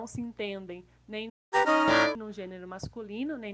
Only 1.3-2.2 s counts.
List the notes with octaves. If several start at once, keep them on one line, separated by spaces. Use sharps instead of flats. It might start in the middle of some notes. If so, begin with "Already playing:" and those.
G4 B4 A#5
C#4 D#4 D#5 A#5 F6
A2 D5